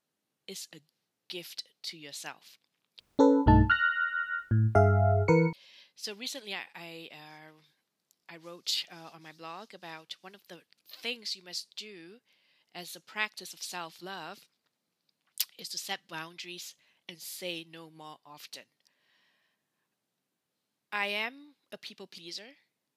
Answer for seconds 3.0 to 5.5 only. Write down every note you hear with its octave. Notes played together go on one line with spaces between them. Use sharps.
C#4 A4 B4
B1 G2 A3 D#4 A5
F6 F#6 A#6
A2
G2 G#4 E5 F5
E3 A#4 B4 C#7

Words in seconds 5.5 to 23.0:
So recently, I I, uh, I wrote uh, on my blog about one of the things you must do as a practice of self love is to set boundaries and say no more often. I am a people pleaser.